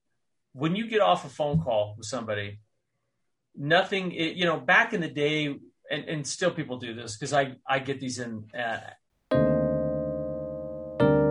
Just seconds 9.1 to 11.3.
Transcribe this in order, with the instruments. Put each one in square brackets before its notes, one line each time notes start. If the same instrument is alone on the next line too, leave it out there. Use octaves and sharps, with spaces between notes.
[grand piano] D#2 D3 A3 C4 [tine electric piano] C5 D#5
[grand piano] D2 D3 G3 C4 G4 [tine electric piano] A#4 D5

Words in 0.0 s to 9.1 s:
When you get off a phone call with somebody, nothing. It, you know, back in the day, and, and still people do this because I I get these in uh,